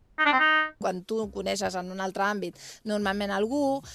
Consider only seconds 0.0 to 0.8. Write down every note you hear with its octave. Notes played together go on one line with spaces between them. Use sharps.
D#4
D4
C4
D#4